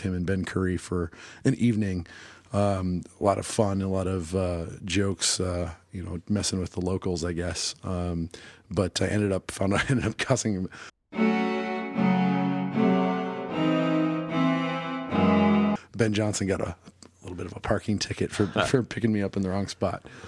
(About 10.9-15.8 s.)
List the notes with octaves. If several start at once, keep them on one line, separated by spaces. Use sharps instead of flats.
F#3 A3 C#4 F#4
C#3 F#3 A3
C3 F#3 A3
E3 C4 D#4
E3 C4 E4
F#2 E3 G#3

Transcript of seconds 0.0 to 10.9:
him and Ben Curry for an evening. Um, a lot of fun, a lot of uh, jokes, uh, you know, messing with the locals, I guess. Um, but I ended up found I ended up cussing him.